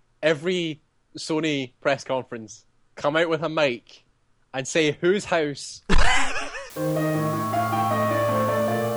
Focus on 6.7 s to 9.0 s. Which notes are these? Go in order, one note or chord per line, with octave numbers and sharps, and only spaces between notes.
D#3 C5
D#3 D#5
A2 D#5
A2
A2 F5
A2 G5
A3 D#5
A2 D5
A3 C5
A3 D5
A#2 D5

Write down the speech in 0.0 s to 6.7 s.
every Sony press conference, come out with a mic and say whose house,